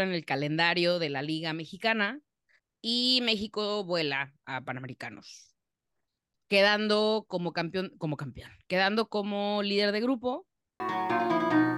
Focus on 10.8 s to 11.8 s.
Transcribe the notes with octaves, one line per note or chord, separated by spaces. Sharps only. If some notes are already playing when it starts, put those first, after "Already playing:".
Already playing: A2 F#4
F#3
A#2 F4
F4
F3 E4
E4
B2 D#4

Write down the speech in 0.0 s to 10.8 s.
en el calendario de la Liga Mexicana y México vuela a Panamericanos, quedando como campeón, como campeón, quedando como líder de grupo